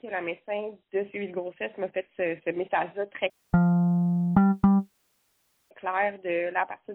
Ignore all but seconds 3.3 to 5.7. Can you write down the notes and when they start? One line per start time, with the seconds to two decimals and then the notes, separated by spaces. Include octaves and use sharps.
3.54 F3
4.36 G3
4.64 G3